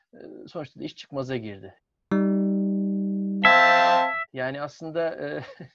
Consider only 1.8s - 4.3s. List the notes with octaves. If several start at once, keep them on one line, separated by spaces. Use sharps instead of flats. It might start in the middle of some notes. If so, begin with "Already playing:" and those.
G3 D#4
C4 E5 F5 A5 G#6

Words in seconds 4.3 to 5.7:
Yani aslında e,